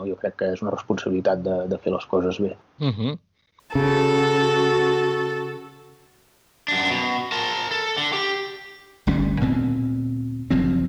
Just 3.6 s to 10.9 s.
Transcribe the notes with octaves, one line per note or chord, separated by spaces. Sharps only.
C#3 F#4 A4
F#2 D4
B2
A#4 A5
A4
D3
G4
G1 D2 G3 C#4
D2 A#2 B3 C4
F#1 F3 F#3 C4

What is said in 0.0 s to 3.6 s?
No? Jo crec que és una responsabilitat de, de fer les coses bé. Uh mhm. -huh.